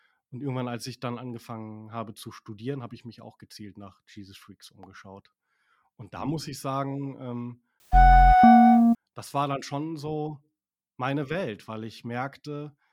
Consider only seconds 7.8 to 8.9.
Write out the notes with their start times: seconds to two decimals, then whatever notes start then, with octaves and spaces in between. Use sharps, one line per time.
7.93 F1 F#5
8.43 A#3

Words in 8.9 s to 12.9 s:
das war dann schon so meine Welt, weil ich merkte,